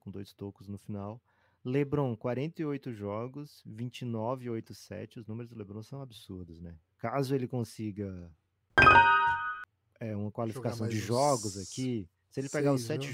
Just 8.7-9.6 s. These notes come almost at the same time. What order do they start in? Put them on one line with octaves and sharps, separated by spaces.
G6 D#7 D#6 F#6 A#5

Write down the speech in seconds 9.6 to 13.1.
é, uma qualificação de jogos aqui, se ele pegar os 7 jogos.